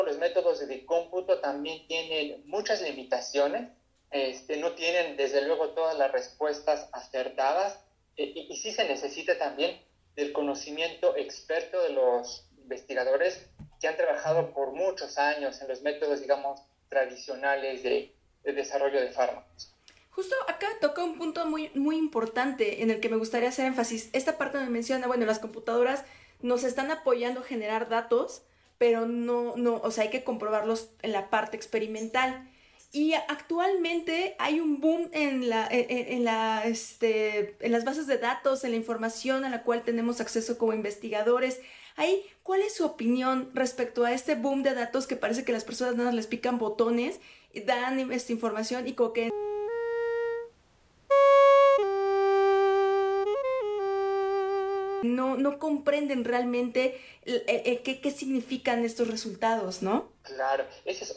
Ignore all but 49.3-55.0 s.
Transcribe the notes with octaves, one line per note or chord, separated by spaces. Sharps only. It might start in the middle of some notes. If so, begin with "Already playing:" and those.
Already playing: G#4
A#4
C#5
G#4
G4
G#4
C#5
C5
G#4
G4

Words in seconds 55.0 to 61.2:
no, no comprenden realmente qué, qué significan estos resultados, ¿no? Claro, ese es